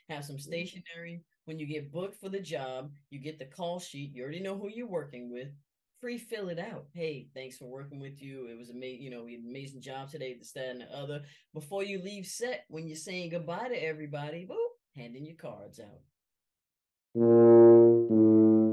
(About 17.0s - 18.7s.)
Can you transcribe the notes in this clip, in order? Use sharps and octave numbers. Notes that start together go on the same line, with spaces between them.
A#2
A2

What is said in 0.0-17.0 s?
Have some stationery. When you get booked for the job, you get the call sheet. You already know who you're working with pre-fill it out. Hey, thanks for working with you. It was amazing, you know, we amazing job today, this, that, and the other. Before you leave set, when you're saying goodbye to everybody, boop, handing your cards out.